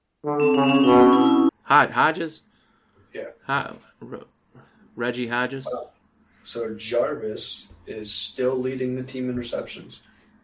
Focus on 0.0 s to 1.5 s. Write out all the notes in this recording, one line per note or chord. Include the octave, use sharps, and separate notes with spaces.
D3
C4
C#3 C#4
C4
C#4
B2 D#4
E4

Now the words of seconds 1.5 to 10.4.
Hod Hodges. Yeah. Hod- Re- Reggie Hodges. So Jarvis is still leading the team in receptions.